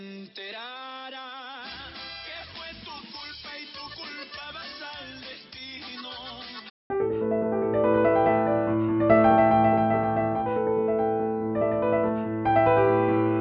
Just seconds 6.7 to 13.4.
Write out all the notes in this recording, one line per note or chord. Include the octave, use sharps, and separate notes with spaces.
G4
A2 A4
A4
A3 B4
E5
A3 B4
G4
A2 A4
D5
A2 B4
B4
A3 E5
G5
A3 E5
A2 D5
A2
A2
D5
A3 E5
G5
A3
E5
A2 G5
E5
A3 G5
A3 E5
G5
A2 E5
A2 G5
B4
A2 A4
A4
A3
E5
A2 G5
A3
A2
D5
A3 E5
D5
A2 B4
E5
A3
A2
A2 G5
E5
A2 B4
G4
A2
A2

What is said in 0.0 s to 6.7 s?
enterara que fue tu culpa y tu culpa vas al destino.